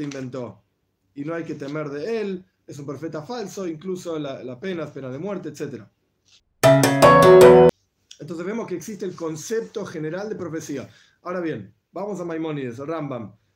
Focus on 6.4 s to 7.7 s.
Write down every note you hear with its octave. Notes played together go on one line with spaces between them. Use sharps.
C#3 E5
C#3
E2 C#5
F#3
E2 B4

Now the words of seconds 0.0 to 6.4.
inventó. Y no hay que temer de él, es un profeta falso, incluso la, pena pena de muerte, etcétera.